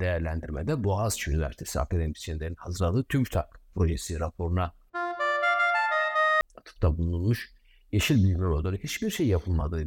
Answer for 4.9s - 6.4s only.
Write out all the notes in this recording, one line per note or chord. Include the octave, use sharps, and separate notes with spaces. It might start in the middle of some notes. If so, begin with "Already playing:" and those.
F4
D5
F5
F5
A5
D#5
D#5